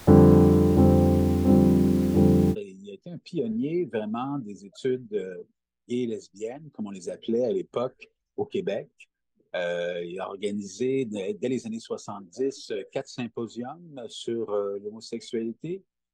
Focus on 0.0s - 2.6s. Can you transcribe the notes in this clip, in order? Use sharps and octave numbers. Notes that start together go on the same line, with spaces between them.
F2 D3 G3 C4
F2 D3 G3 C4
F2 D3 G3 C4
F2 D3 G3 C4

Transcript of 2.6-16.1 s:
il a été un pionnier vraiment des études gays et lesbiennes, comme on les appelait à l'époque au Québec. Euh, il a organisé dès les années 70 quatre symposiums sur euh, l'homosexualité.